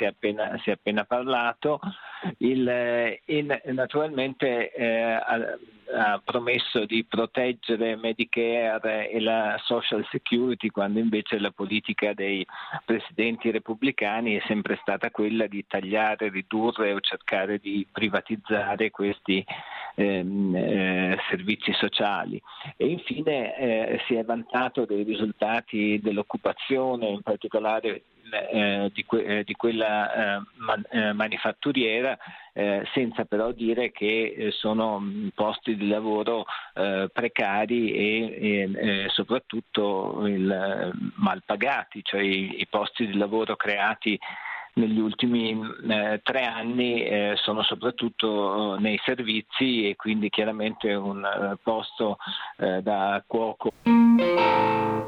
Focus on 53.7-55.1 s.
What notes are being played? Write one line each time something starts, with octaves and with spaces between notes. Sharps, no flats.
A#3
F4 C5
A2 A4 C5 A5 A#5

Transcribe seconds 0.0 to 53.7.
è appena, si, è, appena, parlato. Il, in, naturalmente ha promesso di proteggere Medicare e la Social Security quando invece la politica dei presidenti repubblicani è sempre stata quella di tagliare, ridurre o cercare di privatizzare questi ehm, eh, servizi sociali. E infine eh, si è vantato dei risultati dell'occupazione, in particolare eh, di, que- eh, di, quella eh, man- eh, manifatturiera, senza però dire che sono mm, posti di lavoro precari e, e soprattutto il, mal pagati, cioè i, i posti di lavoro creati negli ultimi eh, tre anni eh, sono soprattutto eh, nei servizi e quindi chiaramente un eh, posto eh, da cuoco